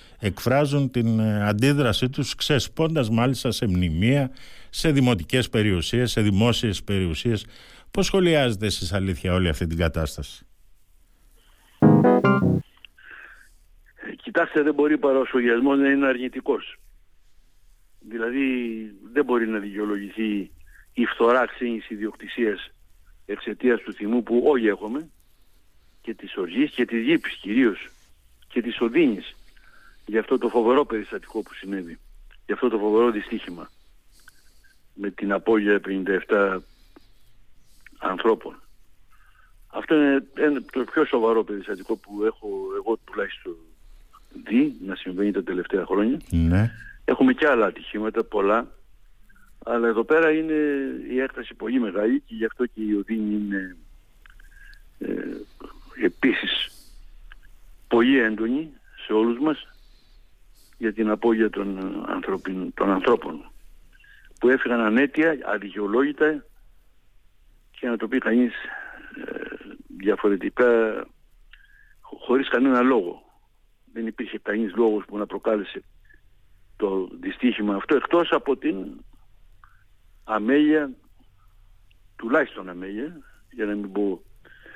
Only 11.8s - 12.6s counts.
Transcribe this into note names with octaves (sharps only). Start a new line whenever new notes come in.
A2 C3 D#3 G#3 A#3 B3
G3 B3 E4 F#4 G#4 D#5
C3 G3 G#3 C6 D6 F6
F#2 B2 D#3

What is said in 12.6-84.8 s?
Ε, κοιτάξτε δεν μπορεί παρά ο σχολιασμός να είναι αρνητικός. Δηλαδή δεν μπορεί να δικαιολογηθεί η φθορά ξένης ιδιοκτησίας εξαιτίας του θυμού που όλοι έχουμε και της οργής και της γήπης κυρίως και της οδύνης για αυτό το φοβερό περιστατικό που συνέβη για αυτό το φοβερό δυστύχημα με την απώλεια 57 ανθρώπων. Αυτό είναι το πιο σοβαρό περιστατικό που έχω εγώ τουλάχιστον δει να συμβαίνει τα τελευταία χρόνια. Ναι. Έχουμε και άλλα ατυχήματα, πολλά, αλλά εδώ πέρα είναι η έκταση πολύ μεγάλη και γι' αυτό και η οδύνη είναι ε, επίσης πολύ έντονη σε όλους μας για την απώλεια των, των ανθρώπων που έφυγαν ανέτεια, αδικαιολόγητα και να το πει κανείς ε, διαφορετικά χωρίς κανένα λόγο. Δεν υπήρχε κανείς λόγος που να προκάλεσε το δυστύχημα αυτό εκτός από την αμέλεια, τουλάχιστον αμέλεια, για να μην πω